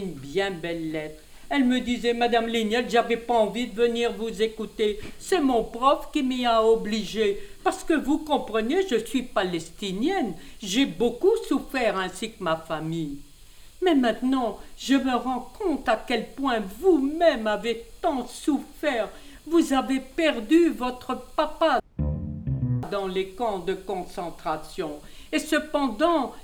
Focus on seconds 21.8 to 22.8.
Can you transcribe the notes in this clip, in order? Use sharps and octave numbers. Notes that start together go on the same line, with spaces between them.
D2
F1
C2
B2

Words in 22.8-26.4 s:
dans les camps de concentration. Et cependant,